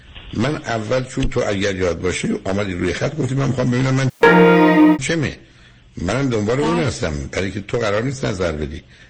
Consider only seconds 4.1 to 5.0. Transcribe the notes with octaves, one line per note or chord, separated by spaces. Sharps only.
F3 D#4 A#4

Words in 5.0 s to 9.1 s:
چمه. من دنبال اون هستم. برای که تو قرار نیست نظر بدی.